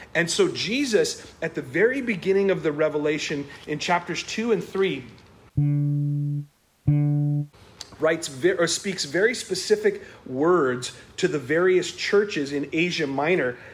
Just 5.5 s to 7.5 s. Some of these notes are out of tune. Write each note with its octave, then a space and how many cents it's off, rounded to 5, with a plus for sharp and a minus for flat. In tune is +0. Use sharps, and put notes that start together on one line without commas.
D3 -20
D3 -5